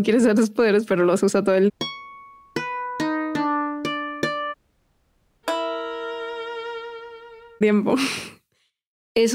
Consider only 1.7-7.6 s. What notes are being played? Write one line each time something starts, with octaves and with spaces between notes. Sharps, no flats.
C#6
B4
D#4
D4
D5
D5
E4 A#4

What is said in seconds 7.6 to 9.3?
tiempo. es